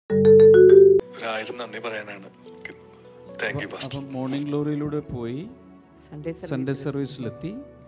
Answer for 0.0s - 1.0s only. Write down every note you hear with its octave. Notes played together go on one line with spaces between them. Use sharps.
G2 D3 G3 A4
A4
A4
F#4
G4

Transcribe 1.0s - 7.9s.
ഒരായിരം നന്ദി പറയാനാണ്. താങ്ക് യു പാസ്റ്റർ മോർണിംഗ് ഗ്ലോറിയിലൂടെ പോയി. സൺഡേ സർവീസിലെത്തി